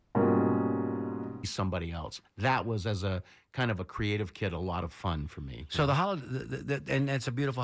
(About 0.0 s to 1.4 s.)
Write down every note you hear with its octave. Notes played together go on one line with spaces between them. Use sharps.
G#2 B2 G3 A#3 C#4 F4